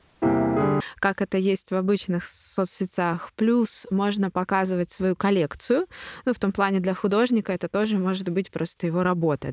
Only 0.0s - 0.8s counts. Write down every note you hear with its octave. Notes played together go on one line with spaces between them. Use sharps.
E2 C3 E3 G3 A#3 G4
D3 G3 G#4